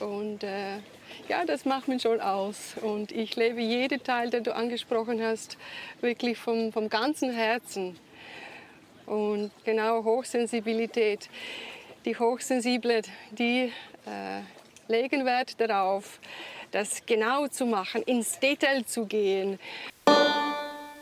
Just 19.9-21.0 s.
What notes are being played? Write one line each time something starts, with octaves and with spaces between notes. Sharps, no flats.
D4